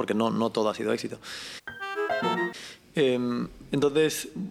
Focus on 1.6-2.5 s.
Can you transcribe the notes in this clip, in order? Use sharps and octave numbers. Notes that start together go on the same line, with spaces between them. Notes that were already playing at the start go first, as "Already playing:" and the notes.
G6
G4
E4 G#4
C5 E5 F5
F3 F#3 A#3 A4 A#5
F4 A#5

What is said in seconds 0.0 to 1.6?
porque no, todo ha sido éxito.